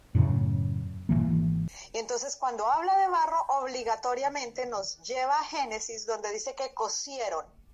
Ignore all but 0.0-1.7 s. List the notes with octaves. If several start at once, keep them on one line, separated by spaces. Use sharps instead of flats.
F#2 A2 C#3
G#1 F#2 E3 A#3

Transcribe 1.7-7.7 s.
Y entonces cuando habla de barro, obligatoriamente nos lleva a Génesis, donde dice que cosieron,